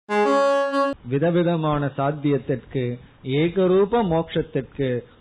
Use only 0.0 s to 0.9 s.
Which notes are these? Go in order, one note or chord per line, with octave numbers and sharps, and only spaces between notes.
G#3
C#4
C#4